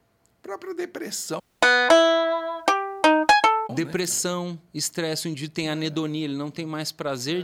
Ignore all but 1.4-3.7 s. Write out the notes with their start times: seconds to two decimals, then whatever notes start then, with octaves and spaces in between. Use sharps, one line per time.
1.62 B3
1.90 E4
2.68 G4
3.04 D#4
3.29 G#5
3.44 A4